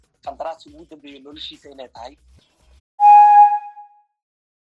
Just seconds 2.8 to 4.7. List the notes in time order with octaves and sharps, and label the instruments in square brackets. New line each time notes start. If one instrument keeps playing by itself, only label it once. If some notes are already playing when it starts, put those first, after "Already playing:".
[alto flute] G#5